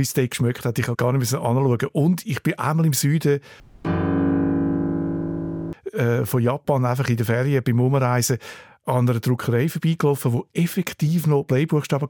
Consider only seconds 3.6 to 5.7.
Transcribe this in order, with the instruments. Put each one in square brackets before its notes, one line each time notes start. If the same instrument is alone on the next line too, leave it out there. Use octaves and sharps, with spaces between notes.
[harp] A1 F#2